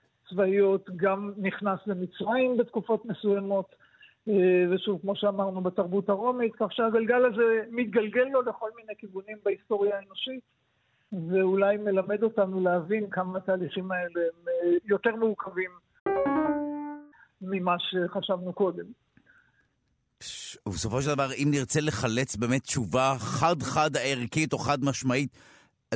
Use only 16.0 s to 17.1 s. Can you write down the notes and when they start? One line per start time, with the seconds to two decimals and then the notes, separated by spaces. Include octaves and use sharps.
16.06 G4
16.16 C#5
16.26 C#4
16.35 D#4
16.45 D4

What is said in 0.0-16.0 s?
צבאיות, גם נכנס למצרים בתקופות מסוימות, אה, ושוב, כמו שאמרנו, בתרבות הרומית, כך שהגלגל הזה מתגלגל לו לכל מיני כיוונים בהיסטוריה האנושית, ואולי מלמד אותנו להבין כמה התהליכים האלה הם אה, יותר מורכבים